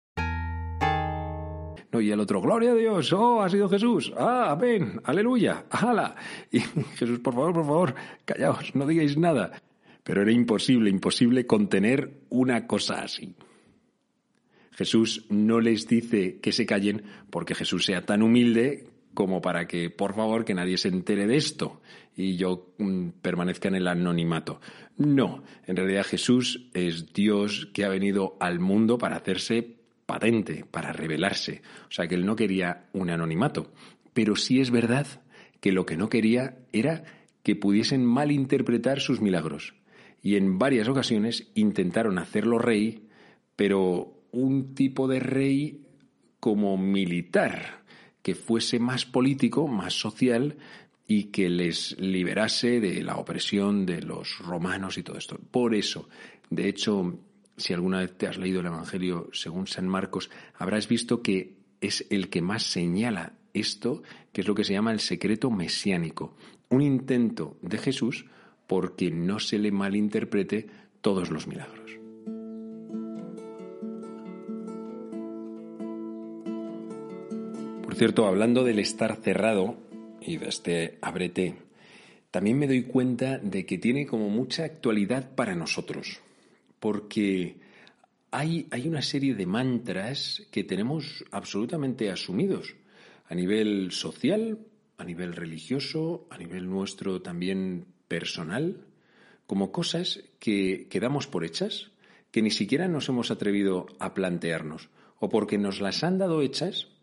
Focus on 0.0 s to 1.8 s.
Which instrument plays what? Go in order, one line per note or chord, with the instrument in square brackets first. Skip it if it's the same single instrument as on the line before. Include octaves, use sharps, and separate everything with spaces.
[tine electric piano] E2 A5 [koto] A#4 G#5
[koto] D#3 G#4 A4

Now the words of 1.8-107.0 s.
No, y el otro, gloria a Dios, oh, ha sido Jesús, ah, amén, aleluya, ala. Y Jesús, por favor, por favor, callaos, no digáis nada. Pero era imposible, imposible contener una cosa así. Jesús no les dice que se callen porque Jesús sea tan humilde como para que, por favor, que nadie se entere de esto y yo mm, permanezca en el anonimato. No, en realidad Jesús es Dios que ha venido al mundo para hacerse patente, para revelarse. O sea que él no quería un anonimato. Pero sí es verdad que lo que no quería era que pudiesen malinterpretar sus milagros. Y en varias ocasiones intentaron hacerlo rey, pero un tipo de rey como militar que fuese más político, más social y que les liberase de la opresión de los romanos y todo esto. Por eso, de hecho, si alguna vez te has leído el Evangelio según San Marcos, habrás visto que es el que más señala esto, que es lo que se llama el secreto mesiánico, un intento de Jesús porque no se le malinterprete todos los milagros. Cierto, hablando del estar cerrado y de este ábrete, también me doy cuenta de que tiene como mucha actualidad para nosotros, porque hay, hay una serie de mantras que tenemos absolutamente asumidos a nivel social, a nivel religioso, a nivel nuestro también personal, como cosas que, que damos por hechas, que ni siquiera nos hemos atrevido a plantearnos, o porque nos las han dado hechas